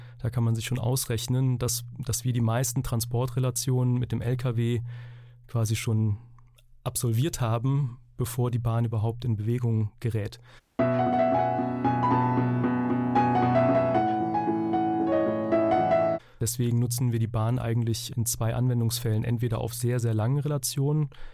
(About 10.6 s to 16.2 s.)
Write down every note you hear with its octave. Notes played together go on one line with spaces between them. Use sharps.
B2 E5
F#5
B2
F#5
E5
B2 G#5
F#5
B2
B2 G#5
B5
B2 A5
B2
B2
B2
B2 G#5
F#5
B2
E5
B2
E5
A2 F#5
E3
G#5
A2
E3 F#5
A2
C#5
D#5
A2
A2 E5
F#5
E3
E5